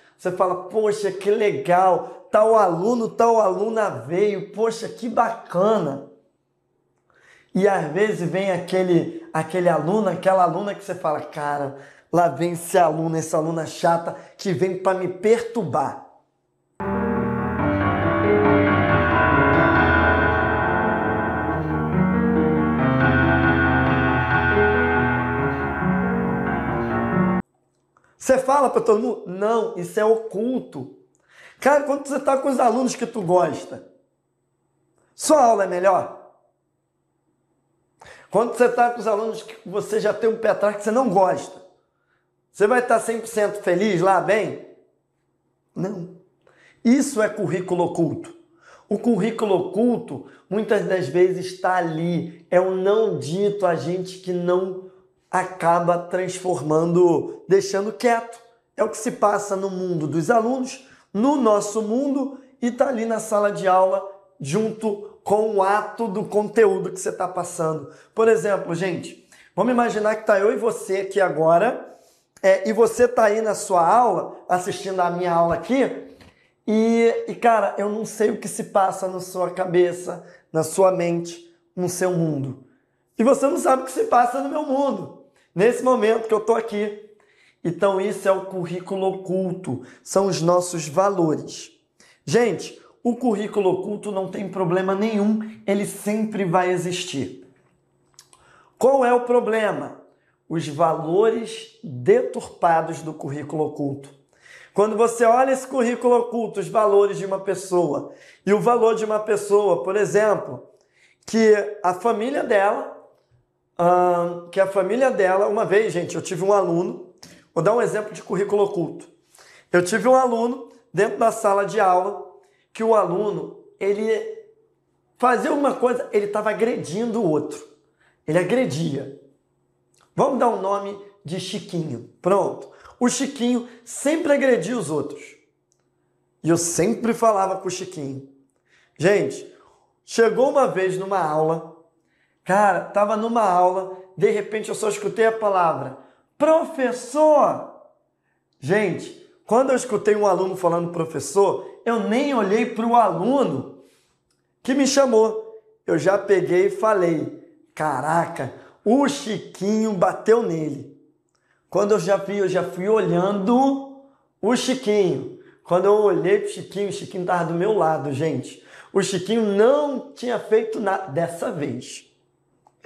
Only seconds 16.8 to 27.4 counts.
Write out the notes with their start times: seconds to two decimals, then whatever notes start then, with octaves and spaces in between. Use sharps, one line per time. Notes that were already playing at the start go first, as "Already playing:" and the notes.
Already playing: E2 B2 G3
16.94 A#3
17.16 B2
17.38 E2
17.59 G2
17.80 G#1
18.02 E3
18.24 G#3
18.45 G2
18.67 G#1
18.89 E2
19.11 F1
19.31 C#3
19.53 E3
19.75 E2
19.97 F1
20.18 A2
20.40 B1
20.62 F3
20.84 A3
21.06 A2
21.27 B1
21.48 D#3
21.70 D#2
21.92 F#3
22.14 A#3
22.36 D#3
22.57 D#2
22.79 C3
23.00 E2
23.22 E3
23.43 E2
23.65 C3
23.86 E2
24.08 B2
24.31 E2
24.51 G#3
24.74 B3
24.95 B2
25.16 E2
25.38 C#3
25.60 C#2
25.81 F#3
26.03 A#3
26.25 C#3
26.46 C#2
26.68 A#2
26.90 A#1
27.12 F#3